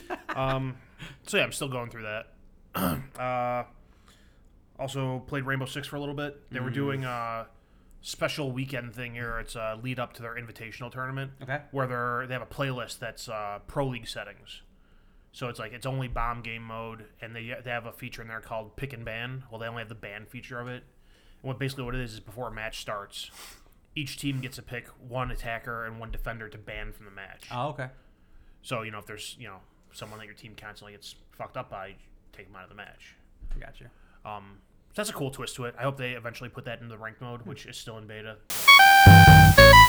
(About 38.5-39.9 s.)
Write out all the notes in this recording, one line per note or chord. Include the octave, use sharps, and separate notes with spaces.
C#6
G5
G2 E3
A1 F#2 D#3
A1 C#5
B5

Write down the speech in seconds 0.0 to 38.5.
um, so yeah, I'm still going through that. uh, also played Rainbow Six for a little bit. They were doing a special weekend thing here. It's a lead up to their invitational tournament. Okay. Where they're they have a playlist that's uh, pro league settings. So it's like it's only bomb game mode, and they they have a feature in there called pick and ban. Well, they only have the ban feature of it. And what basically what it is is before a match starts, each team gets to pick one attacker and one defender to ban from the match. oh okay So you know if there's you know someone that your team constantly gets fucked up by, take them out of the match. gotcha Um, that's a cool twist to it. I hope they eventually put that into the ranked mode, which is still in beta